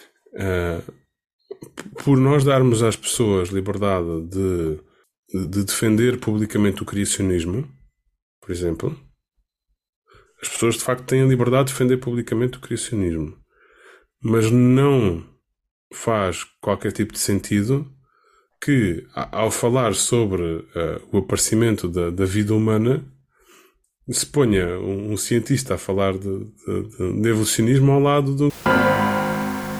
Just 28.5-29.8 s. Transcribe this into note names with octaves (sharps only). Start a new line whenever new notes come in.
G#1 C4 B5 F6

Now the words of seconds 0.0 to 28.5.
uh, por nós darmos às pessoas liberdade de, de defender publicamente o criacionismo, por exemplo, as pessoas de facto têm a liberdade de defender publicamente o criacionismo, mas não faz qualquer tipo de sentido que, ao falar sobre uh, o aparecimento da, da, vida humana, se ponha um, um cientista a falar de, de, de, evolucionismo ao lado de um